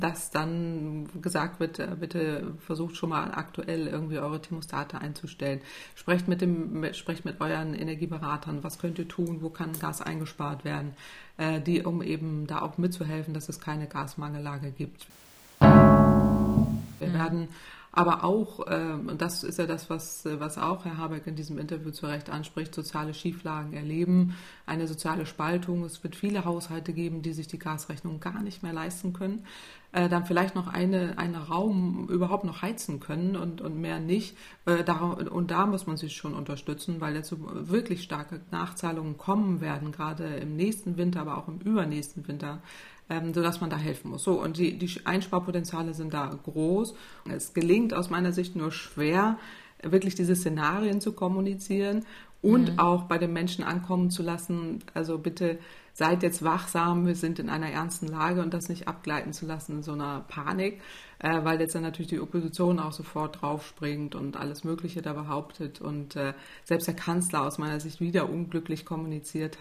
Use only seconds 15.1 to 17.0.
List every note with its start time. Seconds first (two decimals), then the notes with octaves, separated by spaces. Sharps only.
15.61 G#1 D2 C#4 C#5 E5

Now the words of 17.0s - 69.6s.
Wir mhm. werden aber auch, äh, und das ist ja das, was, was auch Herr Habeck in diesem Interview zu Recht anspricht, soziale Schieflagen erleben, eine soziale Spaltung. Es wird viele Haushalte geben, die sich die Gasrechnung gar nicht mehr leisten können, äh, dann vielleicht noch eine, einen Raum überhaupt noch heizen können und, und mehr nicht. Äh, da, und da muss man sich schon unterstützen, weil so wirklich starke Nachzahlungen kommen werden, gerade im nächsten Winter, aber auch im übernächsten Winter ähm, sodass man da helfen muss. So, und die, die Einsparpotenziale sind da groß. Es gelingt aus meiner Sicht nur schwer, wirklich diese Szenarien zu kommunizieren und mhm. auch bei den Menschen ankommen zu lassen. Also bitte seid jetzt wachsam, wir sind in einer ernsten Lage und das nicht abgleiten zu lassen in so einer Panik, äh, weil jetzt dann natürlich die Opposition auch sofort draufspringt und alles Mögliche da behauptet und äh, selbst der Kanzler aus meiner Sicht wieder unglücklich kommuniziert